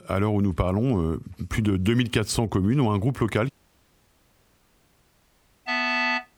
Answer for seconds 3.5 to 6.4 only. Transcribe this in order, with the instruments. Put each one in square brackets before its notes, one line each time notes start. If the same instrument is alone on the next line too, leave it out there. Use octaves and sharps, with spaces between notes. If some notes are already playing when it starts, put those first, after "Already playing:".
[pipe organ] B3 E5 A5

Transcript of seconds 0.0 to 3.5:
à l'heure où nous parlons, euh, plus de 2400 communes ont un groupe local